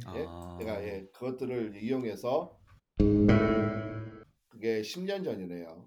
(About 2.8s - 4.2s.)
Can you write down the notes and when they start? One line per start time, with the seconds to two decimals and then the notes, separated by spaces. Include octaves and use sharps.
3.00 G#2
3.28 A2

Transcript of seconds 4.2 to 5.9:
그게 10년 전이네요.